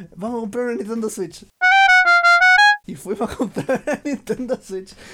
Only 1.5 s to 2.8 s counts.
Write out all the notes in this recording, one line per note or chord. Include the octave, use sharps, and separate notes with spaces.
F#5
G5
F#5
F5
F5
F#5
G#5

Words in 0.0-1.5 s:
vamos a comprar una Nintendo Switch.